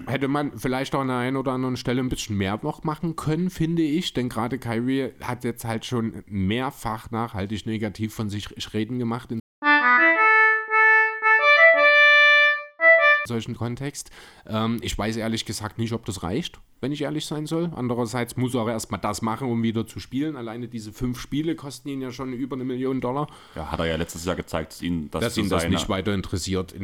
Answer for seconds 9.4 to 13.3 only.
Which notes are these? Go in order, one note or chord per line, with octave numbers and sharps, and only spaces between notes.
D4
B3
E4
A4
A4
A4
D5
E5
D5
E5
D5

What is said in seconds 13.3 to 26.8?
solchen Kontext. Ähm, ich weiß ehrlich gesagt nicht, ob das reicht, wenn ich ehrlich sein soll. Andererseits muss er auch erstmal das machen, um wieder zu spielen. Alleine diese fünf Spiele kosten ihn ja schon über eine Million Dollar Ja, hat er ja letztes Jahr gezeigt, dass ihn das, dass zu ihn das nicht weiter interessiert in